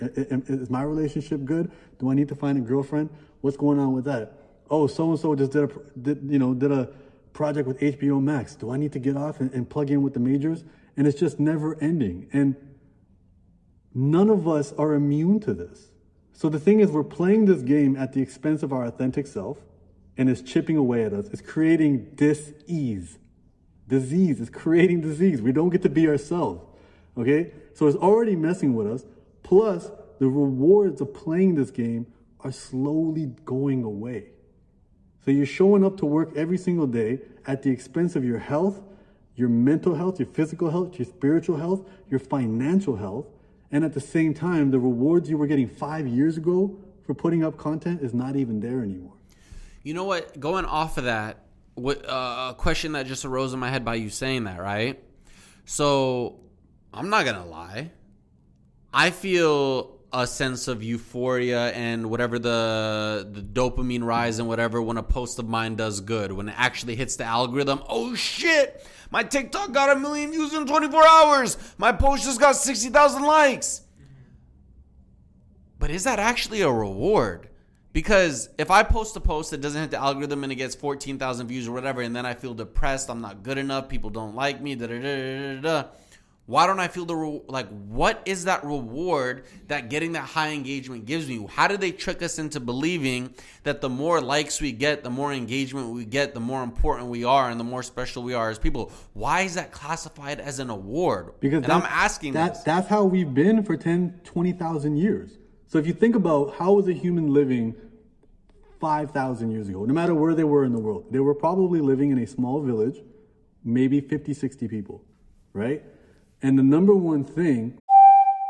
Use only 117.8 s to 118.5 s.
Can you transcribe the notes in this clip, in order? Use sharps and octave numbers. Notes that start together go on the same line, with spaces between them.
G5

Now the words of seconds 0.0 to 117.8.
Is my relationship good? Do I need to find a girlfriend? What's going on with that? Oh, so and so just did a, did, you know, did a project with HBO Max. Do I need to get off and, and plug in with the majors? And it's just never ending. And none of us are immune to this. So the thing is, we're playing this game at the expense of our authentic self, and it's chipping away at us. It's creating dis-ease. Disease. It's creating disease. We don't get to be ourselves. Okay? So it's already messing with us. Plus, the rewards of playing this game are slowly going away. So you're showing up to work every single day at the expense of your health, your mental health, your physical health, your spiritual health, your financial health, and at the same time, the rewards you were getting five years ago for putting up content is not even there anymore. You know what? Going off of that, what, uh, a question that just arose in my head by you saying that, right? So I'm not gonna lie. I feel a sense of euphoria and whatever the the dopamine rise and whatever when a post of mine does good. When it actually hits the algorithm oh shit! My tiktok got a million views in 24 hours! My post just got 60000 likes! But is that actually a reward? Because if i post a post that doesn't hit the algorithm and it gets 14000 views or whatever and then i feel depressed i'm not good enough people don't like me da da da da da why don't I feel the re- like? What is that reward that getting that high engagement gives me? How do they trick us into believing that the more likes we get, the more engagement we get, the more important we are, and the more special we are as people? Why is that classified as an award? Because and I'm asking that, this. That's how we've been for 10, 20,000 years. So if you think about how was a human living 5,000 years ago, no matter where they were in the world, they were probably living in a small village, maybe 50, 60 people, right? And the number one thing